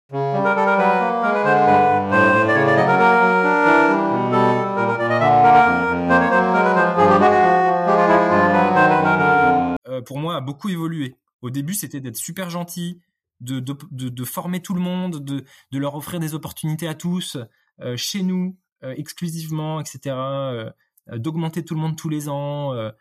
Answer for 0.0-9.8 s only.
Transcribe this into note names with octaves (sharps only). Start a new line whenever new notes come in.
C#3
G3
A#4
G3 A4
A#4
F#3 B4
A#3
G#3 A#4
B4
D3 C5
G2 B4
G2
A2 C5
A2
D5
C#3 C#5
D5
F#3 D#5
A#4
A#3 A#4
F#3
D4
E3
G3
B2
G3 A4
G3
A#2 A#4
A#4
A#2 D5
D#5
D3 E5
A#3 A#4
A#4
F2
F2
A#3 C5
C#5
F#3 C5
G#3 A#4
B4
F3 C5
G2 G#4
G4
G#3 F#4
F#4
F3
F3
G#3 G4
F4
F3 E4
E4
G2 F4
F#3 B4
D#3 C5
B4
F#2
A#4
D3 A#4
F2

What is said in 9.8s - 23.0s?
pour moi, a beaucoup évolué. Au début, c'était d'être super gentil, de, de, de, former tout le monde, de, de leur offrir des opportunités à tous, chez nous, exclusivement, etc. D'augmenter tout le monde tous les ans.